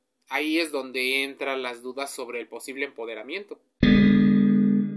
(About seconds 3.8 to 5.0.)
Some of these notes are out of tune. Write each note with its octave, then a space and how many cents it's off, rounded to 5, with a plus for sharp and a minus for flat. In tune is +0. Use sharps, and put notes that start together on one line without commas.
D3 +0 G#3 -35 B3 +0